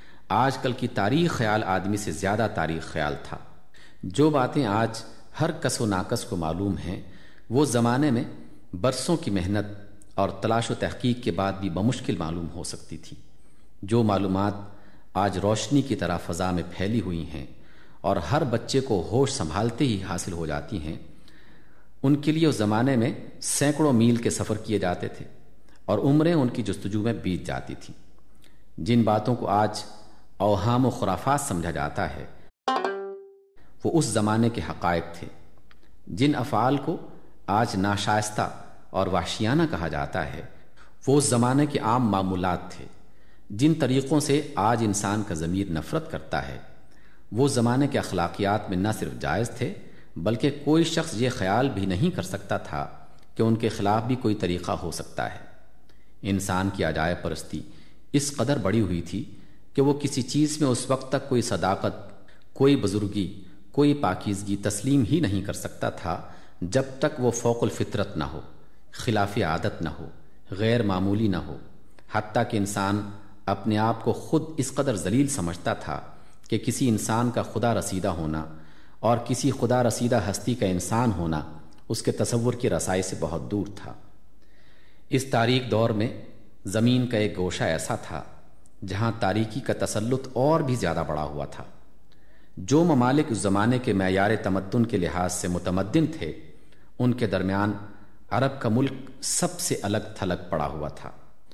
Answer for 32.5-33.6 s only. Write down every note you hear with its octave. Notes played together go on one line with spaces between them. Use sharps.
C4
F#3
G3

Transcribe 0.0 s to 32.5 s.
آج کل کی تاریخ خیال آدمی سے زیادہ تاریخ خیال تھا۔ جو باتیں آج ہر کس و ناکس کو معلوم ہیں، وہ زمانے میں برسوں کی محنت اور تلاش و تحقیق کے بعد بھی بمشکل معلوم ہو سکتی تھی۔ جو معلومات آج روشنی کی طرح فضا میں پھیلی ہوئی ہیں اور ہر بچے کو ہوش سنبھالتے ہی حاصل ہو جاتی ہیں، ان کے لیے اس زمانے میں سینکڑوں میل کے سفر کیے جاتے تھے اور عمریں ان کی جستجو میں بیت جاتی تھیں۔ جن باتوں کو آج اوہام و خرافات سمجھا جاتا ہے،